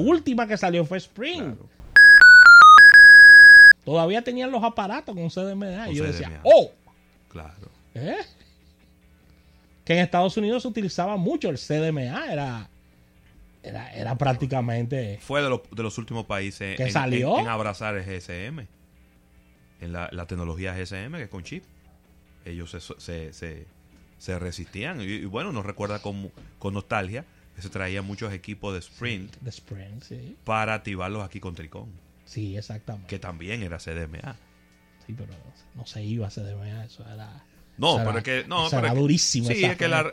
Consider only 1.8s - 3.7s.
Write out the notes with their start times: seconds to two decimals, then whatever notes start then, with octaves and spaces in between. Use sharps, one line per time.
1.96 G#6
2.21 F#6
2.46 F6
2.62 D#6
2.78 G#6
2.95 G#6